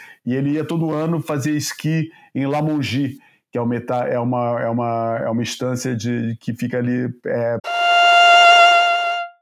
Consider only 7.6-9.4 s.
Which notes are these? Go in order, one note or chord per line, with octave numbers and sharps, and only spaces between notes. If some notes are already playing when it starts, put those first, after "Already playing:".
F5